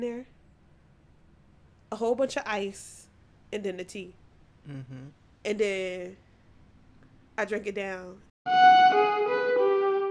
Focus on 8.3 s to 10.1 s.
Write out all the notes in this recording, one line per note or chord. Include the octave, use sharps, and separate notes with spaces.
F#5
G#4
B4
G4